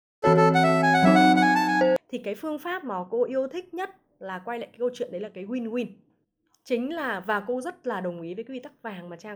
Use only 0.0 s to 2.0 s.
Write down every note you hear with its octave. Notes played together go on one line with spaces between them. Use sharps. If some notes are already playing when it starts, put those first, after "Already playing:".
E3 C4 F#4 A4 C#5
A4
F#5
E5
G#5
F#5
F#3 C4 D#4 E5
F#5
F#5
G#5
A5
G#5
C5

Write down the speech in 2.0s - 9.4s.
Thì cái phương pháp mà cô yêu thích nhất là quay lại cái câu chuyện đấy là cái win-win. Chính là, và cô rất là đồng ý với cái quy tắc vàng mà cha